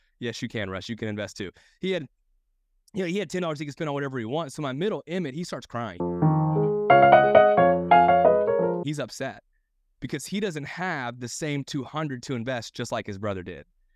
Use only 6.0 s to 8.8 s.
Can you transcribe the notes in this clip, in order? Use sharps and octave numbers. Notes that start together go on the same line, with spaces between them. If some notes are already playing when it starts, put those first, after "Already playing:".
Already playing: F2
D#3
G#3
C#2 C#5 F5
F5
D#5 F#5
G#3
D#5 F#5
F2 C#5 F5
F2 F5 G#5
C#5 F5
G#3 B4 D#5
A#4 C#5
F3 A#4